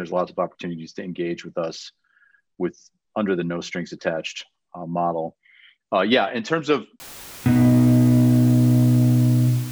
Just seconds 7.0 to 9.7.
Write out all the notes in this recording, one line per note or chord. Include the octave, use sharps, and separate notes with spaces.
B2 D#4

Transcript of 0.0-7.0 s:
there's lots of opportunities to engage with us with under the no strings attached uh, model. Uh, yeah, in terms of